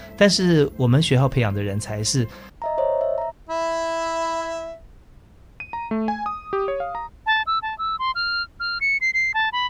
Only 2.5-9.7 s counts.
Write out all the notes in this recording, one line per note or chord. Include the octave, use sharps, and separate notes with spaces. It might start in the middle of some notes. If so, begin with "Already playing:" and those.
D#5 E5 A#5
C5 C#5 D#5
E5
E5 A#5
E4 E5
D#7
A#5
A3
G#5
D#6
G4
C#5
F5
A#5
A5
E6
A5
E6
C6
F6
F6
C#7
C7
C7
A5
B5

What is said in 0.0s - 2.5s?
但是我们学校培养的人才是，